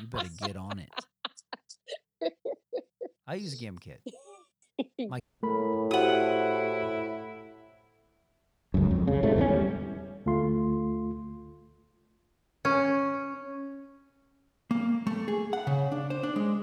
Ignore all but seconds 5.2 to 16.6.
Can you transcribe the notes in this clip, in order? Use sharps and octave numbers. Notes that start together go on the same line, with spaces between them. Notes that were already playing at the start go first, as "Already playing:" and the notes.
A2 A3 A#4 B5
E4 F#4 G4 C5 F#5 D#6
C#2 F#2
F2
C#3
G#2 C3 A3
E2 E3 A#3 C#4
G3
D2 A3 F4 C6
C#4
A#3
A3
G#4
F#5
C#3
D4
C5
D4
G#3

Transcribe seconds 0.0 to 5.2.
you better get on it. I use GimKit. My